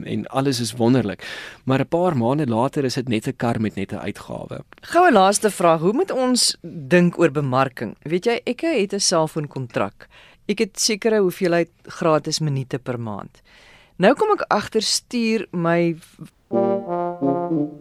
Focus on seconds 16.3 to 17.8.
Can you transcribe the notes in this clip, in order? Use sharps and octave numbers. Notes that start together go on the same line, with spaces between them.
A#2 G3
F3
C#3 F3
E3
D3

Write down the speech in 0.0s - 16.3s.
en alles is wonderlik. Maar 'n paar maande later is dit net 'n kar met net 'n uitgawe. Goue laaste vraag, hoe moet ons dink oor bemarking? Weet jy, ek het 'n selfoonkontrak. Ek het sekere hoeveelheid gratis minute per maand. Nou kom ek agter stuur my